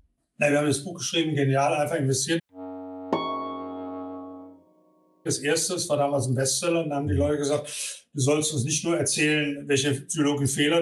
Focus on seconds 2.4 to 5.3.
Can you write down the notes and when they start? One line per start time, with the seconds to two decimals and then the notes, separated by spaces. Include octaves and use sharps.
2.52 F#2
3.13 C#6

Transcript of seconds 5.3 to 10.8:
Das erste, das war damals ein Bestseller. Und dann haben die Leute gesagt, du sollst uns nicht nur erzählen, welche psychologischen Fehler